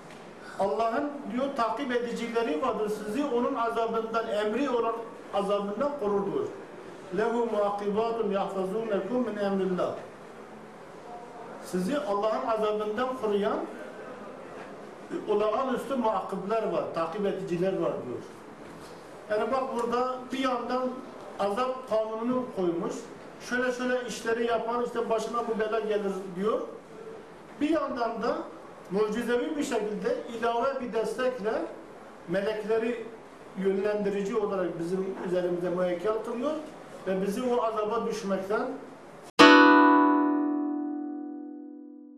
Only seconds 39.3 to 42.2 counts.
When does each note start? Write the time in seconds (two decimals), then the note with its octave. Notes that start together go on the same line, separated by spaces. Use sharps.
39.39 B3 D4 E4 F#4